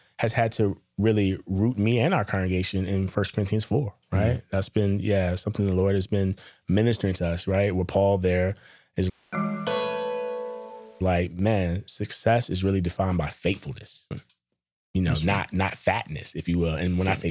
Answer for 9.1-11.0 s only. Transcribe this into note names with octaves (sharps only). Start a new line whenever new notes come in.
E3 G3 G#3
A3 B4 C#5